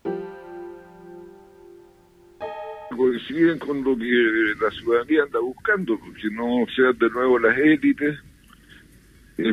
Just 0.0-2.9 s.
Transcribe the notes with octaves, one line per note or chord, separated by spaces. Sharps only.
F3 G3 G4
A4 D#5 G#5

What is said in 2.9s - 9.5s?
coinciden con lo que la ciudadanía anda buscando, porque no sean de nuevo las élites. Es